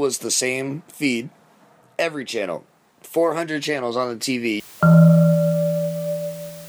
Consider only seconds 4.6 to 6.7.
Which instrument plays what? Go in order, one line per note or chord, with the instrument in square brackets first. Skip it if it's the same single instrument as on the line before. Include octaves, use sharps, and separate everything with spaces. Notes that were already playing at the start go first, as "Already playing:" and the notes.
[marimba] E3 [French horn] D5